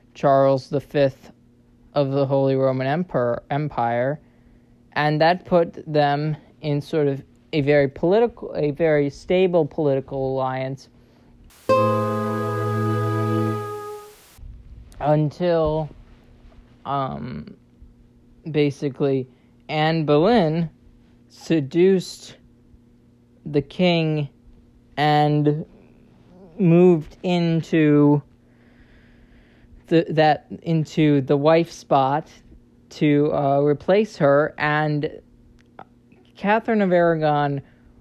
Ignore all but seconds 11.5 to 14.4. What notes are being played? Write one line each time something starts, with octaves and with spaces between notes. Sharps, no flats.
A2 E4 G#4 B4 C5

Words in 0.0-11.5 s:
Charles the Fifth of the Holy Roman Emperor, Empire, and that put them in sort of a very political, a very stable political alliance